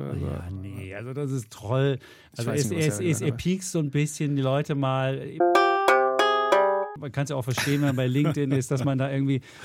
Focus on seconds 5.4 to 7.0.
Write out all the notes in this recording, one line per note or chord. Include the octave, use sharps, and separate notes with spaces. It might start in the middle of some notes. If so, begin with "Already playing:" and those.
Already playing: F3
G4
C3
G#4
G3